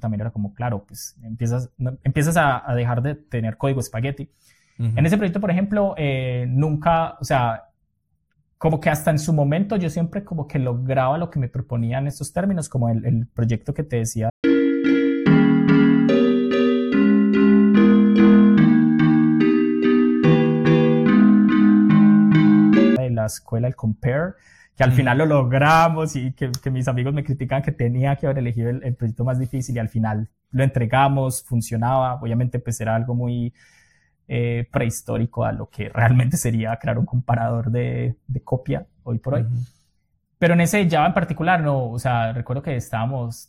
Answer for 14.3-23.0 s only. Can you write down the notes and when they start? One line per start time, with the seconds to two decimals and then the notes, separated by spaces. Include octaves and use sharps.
14.44 C#4 E4 A#4
14.84 C#4 E4 A#4
15.26 D#3 G3 A#3 C#4 G#4
15.68 D#3 G3 A#3 C#4 G#4
16.09 B3 G4 A#4 C#5
16.51 B3 G4 A#4 C#5
16.92 G#3 C#4 G4
17.33 G#3 C#4 G4
17.74 G#3 B3 E4 A#4
18.16 G#3 B3 E4 A#4
18.57 D#3 A#3 D#4
18.99 D#3 A#3 D#4
19.40 B3 D#4 G4
19.82 B3 D#4 G4
20.23 D#3 A#3 E4 G4 B4
20.65 D#3 A#3 E4 G4 B4
21.06 G#3 B3 D#4
21.49 G#3 B3 D#4
21.89 D#3 G#3 D#4
22.31 D#3 G#3 D#4
22.73 A#3 E4 G4 C#5